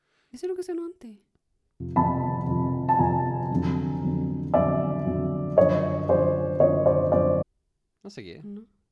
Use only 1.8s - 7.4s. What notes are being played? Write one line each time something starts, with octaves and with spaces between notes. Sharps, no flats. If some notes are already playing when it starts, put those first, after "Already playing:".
Already playing: F2 C3 F3
F2 C3 F3 A5 B5
F2 C3 F3
A5
F2 C3 F3 G#5 A#5
F2 D3 F#3
F2 D3 F#3
F2 D3 F#3 D5 E5
F2 D3 F#3
F#2 D3 F3 C#5 D#5
F#2 D3 F3 C5 D5
F#2 D3 F3 C#5 D#5
C5 D5
F#2 D3 F3 C5 D5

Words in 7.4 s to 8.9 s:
No sé qué. ¿no?